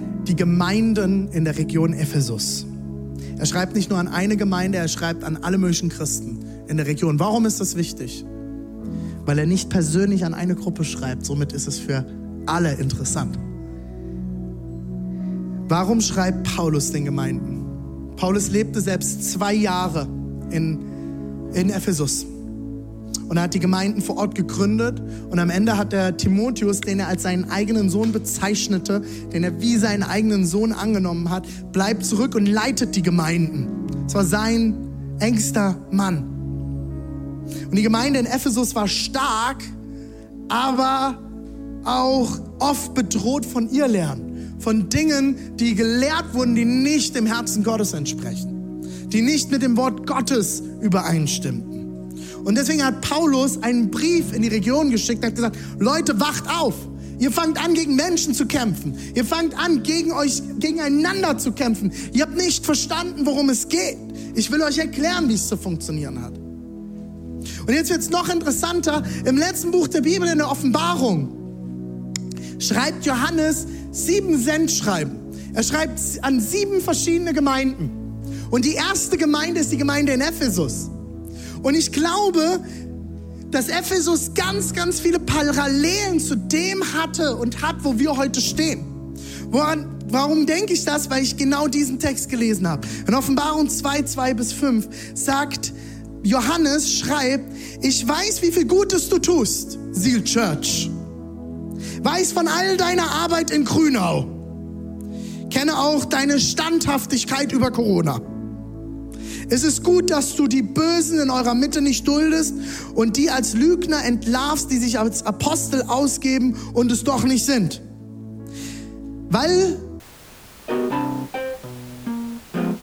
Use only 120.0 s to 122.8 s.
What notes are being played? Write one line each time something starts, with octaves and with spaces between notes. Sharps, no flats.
B3 F#4 G4 A#4 D#5
C2 C3 D4 A5 B5
C5 G5
B2
A#3
F3 G#3 A3 B3 F4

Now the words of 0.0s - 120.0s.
die Gemeinden in der Region Ephesus. Er schreibt nicht nur an eine Gemeinde, er schreibt an alle möglichen Christen in der Region. Warum ist das wichtig? Weil er nicht persönlich an eine Gruppe schreibt, somit ist es für alle interessant. Warum schreibt Paulus den Gemeinden? Paulus lebte selbst zwei Jahre in, in Ephesus und er hat die Gemeinden vor Ort gegründet und am Ende hat er Timotheus, den er als seinen eigenen Sohn bezeichnete, den er wie seinen eigenen Sohn angenommen hat, bleibt zurück und leitet die Gemeinden. Es war sein engster Mann. Und die Gemeinde in Ephesus war stark, aber auch oft bedroht von Irrlehren, von Dingen, die gelehrt wurden, die nicht dem Herzen Gottes entsprechen, die nicht mit dem Wort Gottes übereinstimmten. Und deswegen hat Paulus einen Brief in die Region geschickt und hat gesagt, Leute, wacht auf. Ihr fangt an, gegen Menschen zu kämpfen. Ihr fangt an, gegen euch, gegeneinander zu kämpfen. Ihr habt nicht verstanden, worum es geht. Ich will euch erklären, wie es zu funktionieren hat. Und jetzt wird es noch interessanter. Im letzten Buch der Bibel, in der Offenbarung, schreibt Johannes sieben Sendschreiben. Er schreibt an sieben verschiedene Gemeinden. Und die erste Gemeinde ist die Gemeinde in Ephesus. Und ich glaube, dass Ephesus ganz, ganz viele Parallelen zu dem hatte und hat, wo wir heute stehen. Woran, warum denke ich das? Weil ich genau diesen Text gelesen habe. In Offenbarung 2, 2 bis 5 sagt Johannes, schreibt, ich weiß, wie viel Gutes du tust, Seal Church. Weiß von all deiner Arbeit in Grünau. Kenne auch deine Standhaftigkeit über Corona es ist gut, dass du die Bösen in eurer Mitte nicht duldest und die als Lügner entlarvst, die sich als Apostel ausgeben und es doch nicht sind. Weil